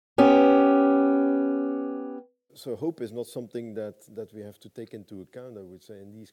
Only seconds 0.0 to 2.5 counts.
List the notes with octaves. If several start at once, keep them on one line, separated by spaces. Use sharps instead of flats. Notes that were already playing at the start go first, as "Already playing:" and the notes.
B3 C#4 G4